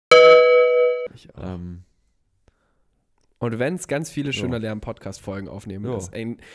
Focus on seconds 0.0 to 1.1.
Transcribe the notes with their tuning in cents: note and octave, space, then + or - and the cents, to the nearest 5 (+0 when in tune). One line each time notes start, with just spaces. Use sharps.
B4 -5 D#5 +20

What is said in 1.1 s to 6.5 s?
Ich auch. Ähm, und wenn es ganz viele schöner ja. Lernen-Podcast-Folgen aufnehmen, ja. ist, ey,